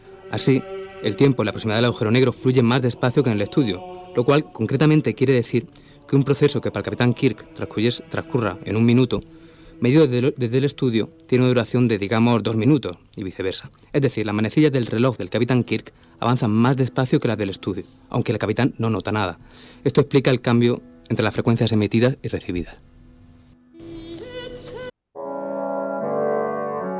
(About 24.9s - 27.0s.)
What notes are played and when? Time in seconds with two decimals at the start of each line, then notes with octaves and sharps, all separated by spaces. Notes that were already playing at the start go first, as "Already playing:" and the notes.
25.15 E2 C#3 E3 G3 C#4
25.98 G2 D3 A3
26.81 F#3 C#4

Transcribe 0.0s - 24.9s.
Así, el tiempo en la proximidad del agujero negro fluye más despacio que en el estudio, lo cual concretamente quiere decir que un proceso que para el capitán Kirk transcurra en un minuto, medido desde el estudio, tiene una duración de, digamos, dos minutos y viceversa. Es decir, las manecillas del reloj del capitán Kirk avanzan más despacio que las del estudio, aunque el capitán no nota nada. Esto explica el cambio entre las frecuencias emitidas y recibidas.